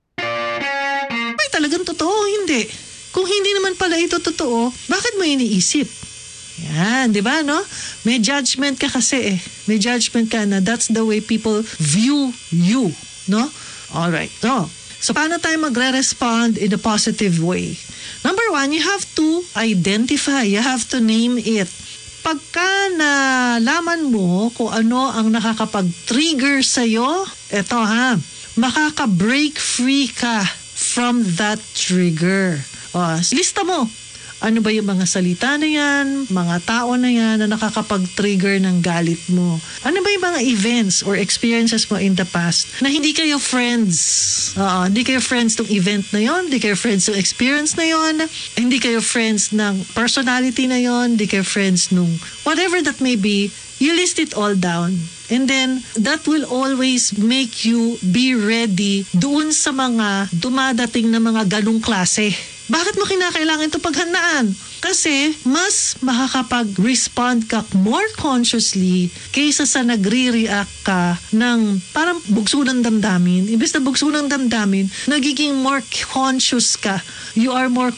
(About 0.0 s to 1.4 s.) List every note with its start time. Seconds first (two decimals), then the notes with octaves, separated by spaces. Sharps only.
0.19 F4 D5
0.61 C#4
1.11 A#3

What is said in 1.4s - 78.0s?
ba talagang totoo? Hindi. Kung hindi naman pala ito totoo, bakit mo iniisip? Yan, di ba, no? May judgment ka kasi eh. May judgment ka na that's the way people view you, no? Alright, so, so paano tayo magre-respond in a positive way? Number one, you have to identify, you have to name it. Pagka nalaman mo kung ano ang nakakapag-trigger sa'yo, eto ha, makaka-break free ka from that trigger. O, lista mo, ano ba yung mga salita na yan, mga tao na yan na nakakapag-trigger ng galit mo? Ano ba yung mga events or experiences mo in the past na hindi kayo friends? Oo, hindi kayo friends ng event na yon, hindi kayo friends ng experience na yon, hindi kayo friends ng personality na yon, hindi kayo friends nung whatever that may be, you list it all down. And then, that will always make you be ready doon sa mga dumadating na mga ganong klase. Bakit mo kinakailangan ito paghandaan? Kasi mas makakapag-respond ka more consciously kaysa sa nagre-react ka ng parang bugso ng damdamin. Imbes na bugso ng damdamin, nagiging more conscious ka. You are more